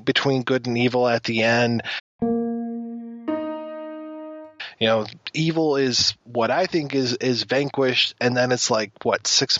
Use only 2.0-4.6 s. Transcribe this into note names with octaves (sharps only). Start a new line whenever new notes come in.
A#3
D#4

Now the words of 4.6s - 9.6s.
You know, evil is what I think is is vanquished, and then it's like what six